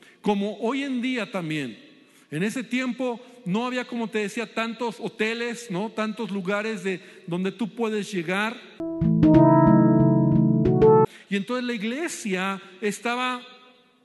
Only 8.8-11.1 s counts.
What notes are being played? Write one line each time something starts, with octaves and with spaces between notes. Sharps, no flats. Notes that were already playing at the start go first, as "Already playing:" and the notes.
Already playing: E4
E3 A3
D#4
C#3 E4
F#3 A3
C#3
E3 A3
B2 F#4
A4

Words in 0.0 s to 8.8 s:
como hoy en día también, en ese tiempo no había, como te decía, tantos hoteles, ¿no? Tantos lugares de donde tú puedes llegar.